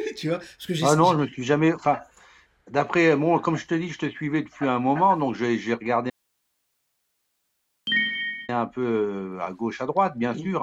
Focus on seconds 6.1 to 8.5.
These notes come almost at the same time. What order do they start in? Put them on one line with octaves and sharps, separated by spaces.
G7 A#6 C#7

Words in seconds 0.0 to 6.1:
tu vois, parce que j'ai, Ah non, je me suis jamais. Enfin, d'après moi, comme je te dis, je te suivais depuis un moment, donc j'ai regardé